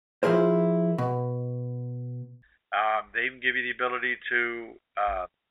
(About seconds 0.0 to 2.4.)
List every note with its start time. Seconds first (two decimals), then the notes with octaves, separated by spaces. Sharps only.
0.23 F3 E4 G#4 A#4 C5
0.98 B2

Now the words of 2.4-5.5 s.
Um, they even give you the ability to uh,